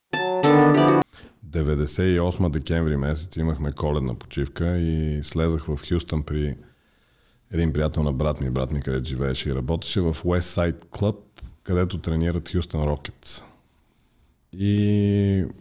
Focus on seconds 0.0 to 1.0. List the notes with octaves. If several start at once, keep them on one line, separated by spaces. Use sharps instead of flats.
F#3 A5
D3 D#3 B3 D4 A4
F3 B3 E4 G4 D5
F#4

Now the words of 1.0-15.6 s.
98 декември месец имахме коледна почивка и слезах в Хюстън при един приятел на брат ми, брат ми, където живееше и работеше в West Side Club където тренират Хюстън Рокетс. И